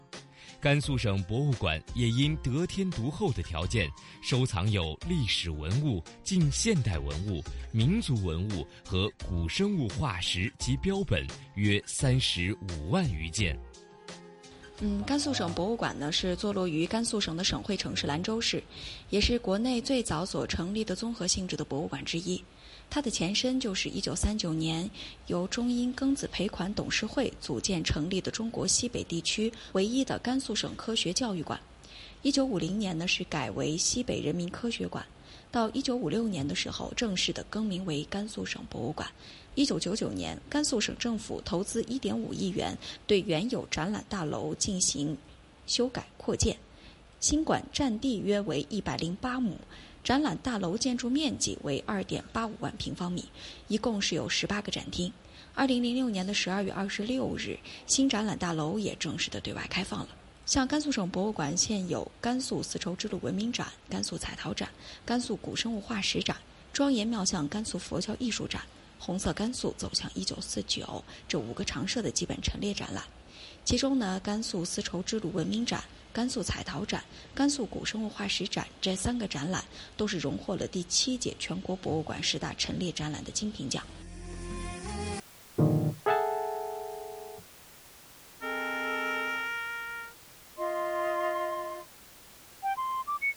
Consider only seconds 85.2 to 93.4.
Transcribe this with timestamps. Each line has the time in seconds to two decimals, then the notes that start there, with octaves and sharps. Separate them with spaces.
85.58 G2 A#2 D3 D#3 F3
86.06 G#4 A4 E5 F#5 G#5 A5
88.42 G#3 C4 A4 A#4
90.58 F4 D#5 C6
92.63 G5
92.77 C6
93.07 D6
93.22 C#7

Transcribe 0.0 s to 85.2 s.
甘肃省博物馆也因得天独厚的条件，收藏有历史文物、近现代文物、民族文物和古生物化石及标本约三十五万余件。嗯，甘肃省博物馆呢是坐落于甘肃省的省会城市兰州市，也是国内最早所成立的综合性质的博物馆之一。它的前身就是1939年 由中英庚子赔款董事会组建成立的中国西北地区唯一的甘肃省科学教育馆。1950年呢是改为西北人民科学馆，到1956年的时候正式的更名为甘肃省博物馆。1999年，甘肃省政府投资1.5亿元 对原有展览大楼进行修改扩建，新馆占地约为108亩。展览大楼建筑面积为二点八五万平方米，一共是有十八个展厅。二零零六年的十二月二十六日，新展览大楼也正式的对外开放了。像甘肃省博物馆现有甘肃丝绸之路文明展、甘肃彩陶展、甘肃古生物化石展、庄严妙相甘肃佛教艺术展、红色甘肃走向一九四九这五个常设的基本陈列展览。其中呢，甘肃丝绸之路文明展、甘肃彩陶展、甘肃古生物化石展这三个展览都是荣获了第七届全国博物馆十大陈列展览的金评奖。